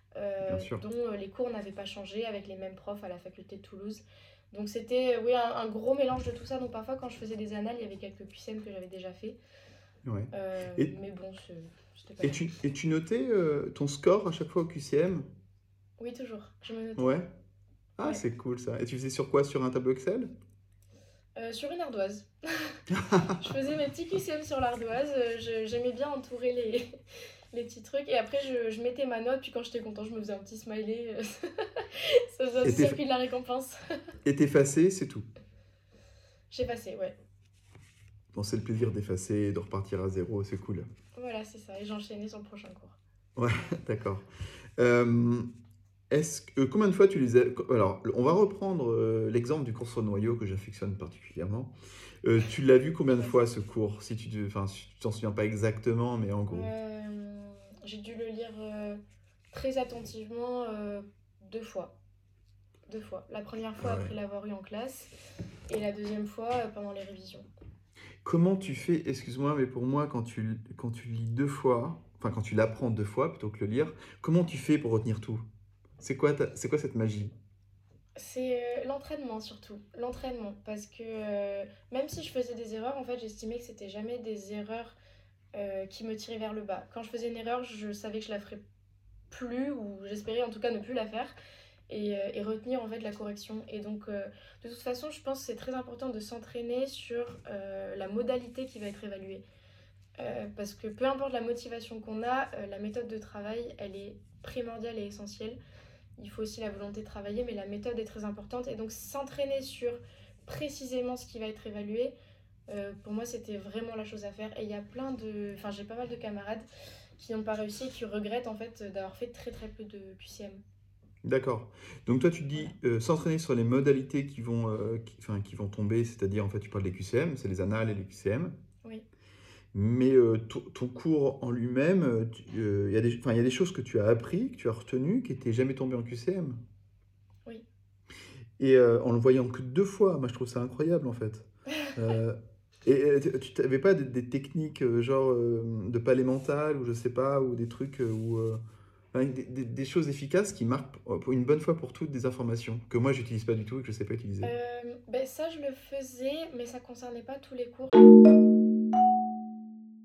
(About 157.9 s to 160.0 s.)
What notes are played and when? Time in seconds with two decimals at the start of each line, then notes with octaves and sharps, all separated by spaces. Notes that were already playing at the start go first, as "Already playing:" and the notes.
157.93 A3 D#4 F#4 A#4
158.25 D#5
158.93 F#5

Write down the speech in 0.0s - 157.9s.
euh, dont euh, les cours n'avaient pas changé avec les mêmes profs à la faculté de Toulouse. Donc c'était oui, un, gros mélange de tout ça. Donc parfois quand je faisais des annales, il y avait quelques QCM que j'avais déjà fait. Ouais. Euh, mais bon, pas... Et tu, et tu notais ton score à chaque fois au QCM Oui, toujours. Je me notais. Ouais. Ah, c'est cool ça. Et tu faisais sur quoi? Sur un tableau Excel? Sur une ardoise. je faisais mes petits QCM sur l'ardoise. J'aimais bien entourer les, les petits trucs. Et après, je, je, mettais ma note, puis quand j'étais content, je me faisais un petit smiley. ça faisait aussi de la récompense. et t'effacer, c'est tout? J'effaçais, ouais. Bon, c'est le plaisir d'effacer, de repartir à zéro, c'est cool. Voilà, c'est ça. Et j'enchaînais sur le prochain cours. Ouais, d'accord. Euh, est-ce que, combien de fois tu les as... Alors, on va reprendre euh, l'exemple du cours sur noyau que j'affectionne particulièrement. Euh, tu l'as vu combien de fois ce cours Si tu enfin, t'en souviens pas exactement, mais en gros? J'ai dû le lire euh, très attentivement euh, deux fois. Deux fois. La première fois après l'avoir eu en classe et la deuxième fois euh, pendant les révisions. Comment tu fais, excuse-moi, mais pour moi, quand tu, quand tu lis deux fois, enfin quand tu l'apprends deux fois plutôt que le lire, comment tu fais pour retenir tout? C'est quoi, c'est quoi cette magie? C'est l'entraînement surtout, l'entraînement, parce que même si je faisais des erreurs, en fait j'estimais que c'était jamais des erreurs euh, qui me tirait vers le bas. Quand je faisais une erreur, je savais que je la ferais plus, ou j'espérais en tout cas ne plus la faire, et, euh, retenir en fait la correction. Et donc, euh, de toute façon, je pense que c'est très important de s'entraîner sur la modalité qui va être évaluée. parce que peu importe la motivation qu'on a, la méthode de travail, elle est primordiale et essentielle. Il faut aussi la volonté de travailler, mais la méthode est très importante. Et donc, s'entraîner sur précisément ce qui va être évalué, euh, pour moi, c'était vraiment la chose à faire. Et il y a plein de. Enfin, j'ai pas mal de camarades qui n'ont pas réussi et qui regrettent en fait d'avoir fait très très peu de QCM. D'accord. Donc toi tu dis euh, s'entraîner sur les modalités qui vont, euh, qui, enfin, qui vont tomber, c'est-à-dire en fait tu parles des QCM, c'est les annales et les QCM. Oui. Mais ton cours en lui-même, il y, a des, y a des choses que tu as appris, que tu as retenues, qui n'étaient jamais tombées en QCM. Oui. Et en le voyant que deux fois, moi je trouve ça incroyable en fait. Et tu n'avais pas des, techniques euh, genre euh, de palais mental ou je sais pas, ou des trucs euh, des, choses efficaces qui marquent pour une bonne fois pour toutes des informations que moi j'utilise pas du tout et que je sais pas utiliser ben Ça je le faisais, mais ça concernait pas tous les cours.